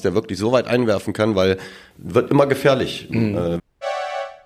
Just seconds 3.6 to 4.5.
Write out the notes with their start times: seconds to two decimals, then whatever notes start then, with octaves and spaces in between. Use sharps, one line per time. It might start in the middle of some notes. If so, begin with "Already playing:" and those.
3.81 C#5 D5 E5 F#5 G5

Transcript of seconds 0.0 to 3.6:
der wirklich so weit einwerfen kann, weil wird immer gefährlich. Mhm. Äh,